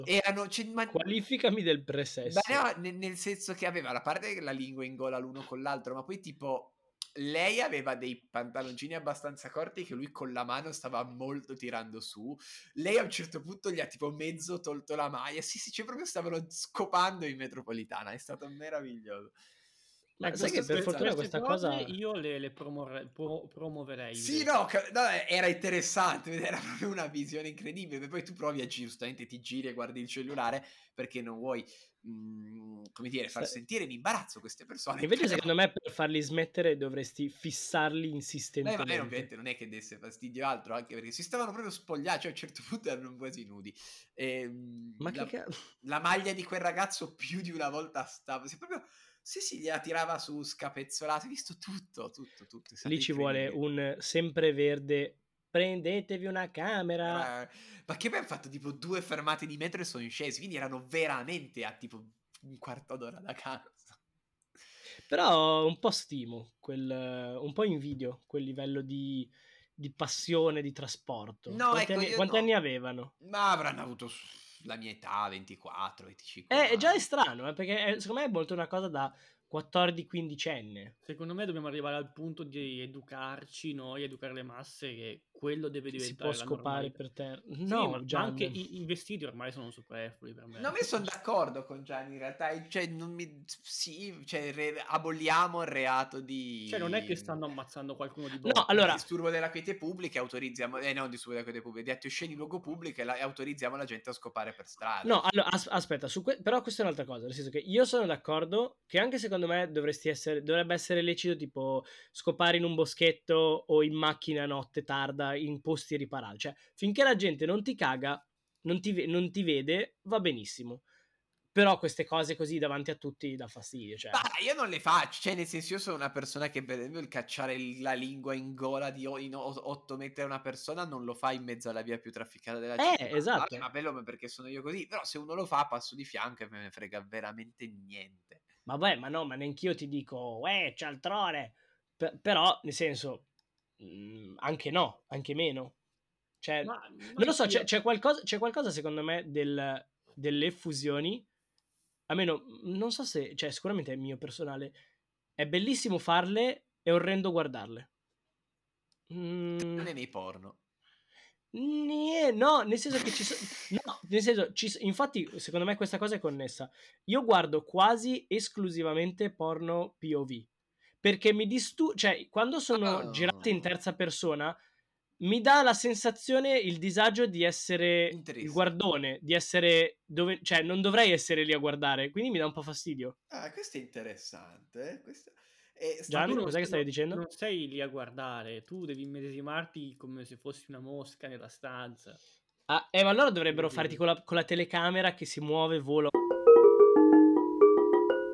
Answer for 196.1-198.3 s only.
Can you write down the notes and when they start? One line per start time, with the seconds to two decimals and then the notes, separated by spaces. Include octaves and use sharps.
196.15 F4
196.31 C5
196.47 A#4
196.56 F4
196.63 G#4
196.80 G#4
196.96 D#4
197.13 D#4
197.36 F4
197.61 G#4
197.77 F4
197.93 F4
198.10 C5